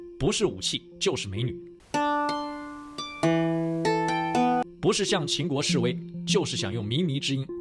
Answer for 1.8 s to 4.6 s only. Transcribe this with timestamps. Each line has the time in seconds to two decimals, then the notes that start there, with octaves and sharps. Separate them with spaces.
1.94 D4
2.29 C6
2.98 D6
3.23 E3
3.85 A4
4.08 G5
4.35 B3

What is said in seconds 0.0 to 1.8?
不是武器就是美女，